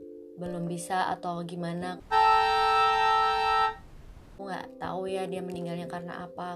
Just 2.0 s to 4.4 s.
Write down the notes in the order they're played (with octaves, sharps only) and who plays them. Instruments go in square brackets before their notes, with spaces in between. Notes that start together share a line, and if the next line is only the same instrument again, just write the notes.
[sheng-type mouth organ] A4 G5 A5 A#5 E6 G6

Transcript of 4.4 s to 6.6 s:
Aku nggak tahu ya dia meninggalnya karena apa.